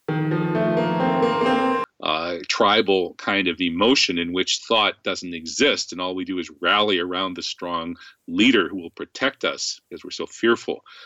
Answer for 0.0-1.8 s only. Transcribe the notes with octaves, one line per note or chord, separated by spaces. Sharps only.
D#3
F3
A3
A#3
C4
A#3
A#3
C4